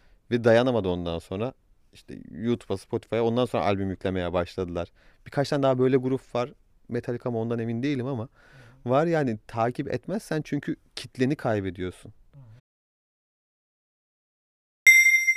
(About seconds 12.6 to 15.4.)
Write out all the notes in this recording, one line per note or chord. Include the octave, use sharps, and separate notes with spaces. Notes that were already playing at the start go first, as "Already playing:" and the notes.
C7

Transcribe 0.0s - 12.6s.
Ve dayanamadı ondan sonra. İşte YouTube'a, Spotify'a ondan sonra albüm yüklemeye başladılar. Birkaç tane daha böyle grup var. Metallica mı ondan emin değilim ama. Var yani takip etmezsen çünkü kitleni kaybediyorsun.